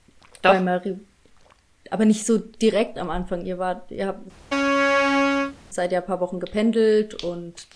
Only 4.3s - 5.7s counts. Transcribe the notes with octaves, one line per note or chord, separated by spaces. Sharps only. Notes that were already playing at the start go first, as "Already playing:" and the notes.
C#4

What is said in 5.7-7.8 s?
seid ja ein paar Wochen gependelt und